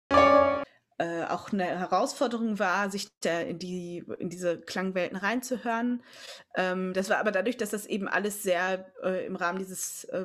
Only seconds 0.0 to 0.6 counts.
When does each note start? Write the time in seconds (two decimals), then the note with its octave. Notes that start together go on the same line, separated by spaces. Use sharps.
0.11 C#4
0.14 D5
0.17 C#5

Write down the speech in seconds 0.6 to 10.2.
äh, auch eine Herausforderung war, sich da in die in diese Klangwelten reinzuhören. Ähm, das war aber dadurch, dass das eben alles sehr äh, im Rahmen dieses äh,